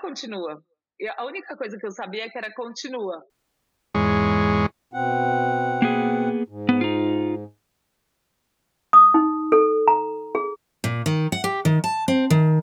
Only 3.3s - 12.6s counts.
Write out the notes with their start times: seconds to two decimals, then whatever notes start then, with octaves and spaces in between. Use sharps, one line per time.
3.94 E2 G#2 G#3 C#5
4.94 B2 C4 F#5
5.82 A#3 B3 G#4
6.48 G#2
6.69 B3
6.81 D#4 F4
8.93 D#6
9.14 D#4
9.52 A4
9.88 A#5
10.35 G#4
10.84 A#2
11.06 D#3
11.32 F#5
11.44 G4
11.65 D#3
11.84 A5
12.08 C4
12.30 D#3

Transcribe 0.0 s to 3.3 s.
continua? A única coisa que eu sabia é que era continua,